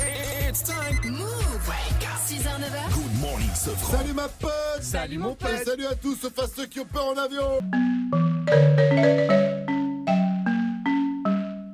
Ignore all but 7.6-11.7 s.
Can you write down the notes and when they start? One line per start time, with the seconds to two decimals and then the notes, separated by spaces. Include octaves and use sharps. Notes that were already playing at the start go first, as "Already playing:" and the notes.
Already playing: F#3
7.73 B3
8.13 E3
8.47 D5
8.52 D3 A#4 C#5
8.78 A#4 C#5
8.91 C#4
8.97 E5
9.03 B4 D5
9.18 D5
9.29 G3 C#5 E5
9.68 C#4
10.07 F#3 E5 G5
10.46 A#3
10.86 C#4
11.25 G3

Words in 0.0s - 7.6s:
It's time. Move. 6h, 9h. Good morning. Salut ma pote Salut, mon pote. Salut à tous, sauf à ceux qui ont peur en avion